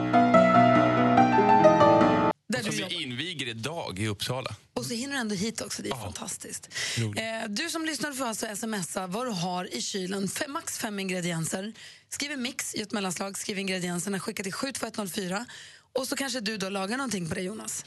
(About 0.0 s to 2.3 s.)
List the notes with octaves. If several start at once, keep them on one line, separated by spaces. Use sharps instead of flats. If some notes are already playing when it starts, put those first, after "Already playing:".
Already playing: B1
B3 F5
F#3 E5
B2 F5
B1
B3
B1 G5
A5
G#3
A5
E3 D#5
A2 D5
B1